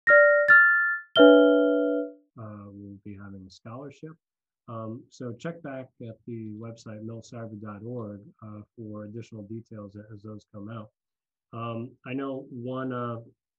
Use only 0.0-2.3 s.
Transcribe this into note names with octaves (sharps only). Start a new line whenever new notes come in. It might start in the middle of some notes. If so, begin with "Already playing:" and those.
D5 F6 A#6
F6 A6
D4 B4 C#5 E5 F6 G7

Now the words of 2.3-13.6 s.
Uh, we'll be having a scholarship. Um, so check back at the website milcyber.org uh, for additional details as those come out. Um, I know one, uh,